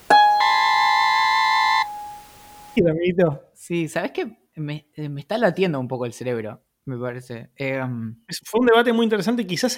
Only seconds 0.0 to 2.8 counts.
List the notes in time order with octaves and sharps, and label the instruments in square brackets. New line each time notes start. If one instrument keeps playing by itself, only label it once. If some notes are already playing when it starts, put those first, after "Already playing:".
[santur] G#5
[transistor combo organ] A5 B5 C6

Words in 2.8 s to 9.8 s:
ir, amiguito. Sí, ¿sabes qué? Me, me está latiendo un poco el cerebro me parece. Eh, Fue un debate muy interesante, quizás